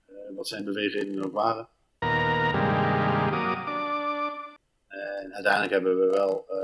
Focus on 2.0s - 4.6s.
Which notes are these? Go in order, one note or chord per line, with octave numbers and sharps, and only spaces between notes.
D#2 A#2 B3 A#4 A#5
G2 C3 D#3 G3 G#3 A#3
F#3 A#3 D6 D#6
D4 D6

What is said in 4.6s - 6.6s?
En uiteindelijk hebben we wel